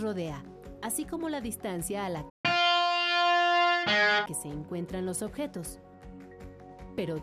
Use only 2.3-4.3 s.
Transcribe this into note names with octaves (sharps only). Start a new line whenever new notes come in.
F4
G#3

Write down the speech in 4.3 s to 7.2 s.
que se encuentran los objetos. Pero